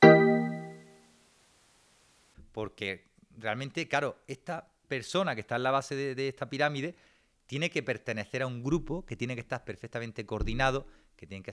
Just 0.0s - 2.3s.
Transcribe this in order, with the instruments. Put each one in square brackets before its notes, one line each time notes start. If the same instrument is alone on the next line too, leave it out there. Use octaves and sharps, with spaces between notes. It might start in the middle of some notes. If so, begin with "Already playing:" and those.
[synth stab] E3 A#3 G4 D#5 G5 B6